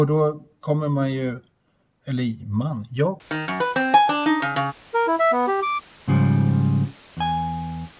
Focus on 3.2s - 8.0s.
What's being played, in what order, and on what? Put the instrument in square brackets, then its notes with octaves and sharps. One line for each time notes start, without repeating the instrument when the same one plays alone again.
[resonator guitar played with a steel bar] D#3
F#2
B4
C4
G#5
D4
D#4
C#3
C#3
[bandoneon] A#4
E4
E5
B3
G4
D6
[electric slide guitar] G#2 C#3 F3 G3
E2 G#5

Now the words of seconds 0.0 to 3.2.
och, då kommer man ju, eller man, jag